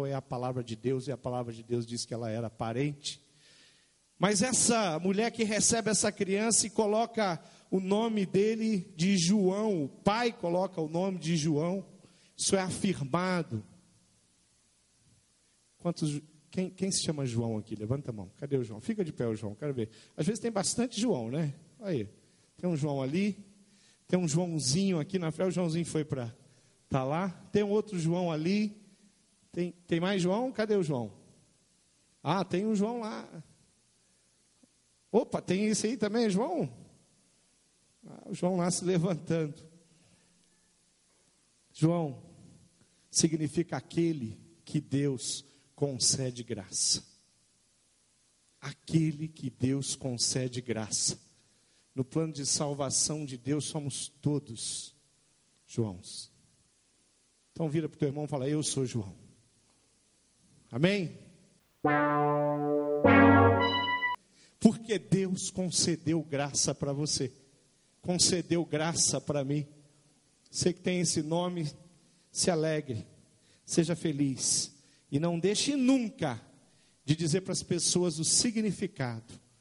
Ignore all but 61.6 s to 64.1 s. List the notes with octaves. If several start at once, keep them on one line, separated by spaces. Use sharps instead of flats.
D3
G2 A#3 C#4
B5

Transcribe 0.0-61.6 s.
é a palavra de Deus, e a palavra de Deus diz que ela era parente. Mas essa mulher que recebe essa criança e coloca o nome dele de João, o pai coloca o nome de João, isso é afirmado. Quantos, quem, quem se chama João aqui? Levanta a mão. Cadê o João? Fica de pé o João, quero ver. Às vezes tem bastante João, né? Aí, tem um João ali, tem um Joãozinho aqui na frente. O Joãozinho foi para tá lá. Tem um outro João ali. Tem, tem mais João? Cadê o João? Ah, tem um João lá. Opa, tem esse aí também, João? Ah, o João lá se levantando. João significa aquele que Deus concede graça. Aquele que Deus concede graça. No plano de salvação de Deus somos todos Joãos. Então vira para o teu irmão e fala: Eu sou João. Amém?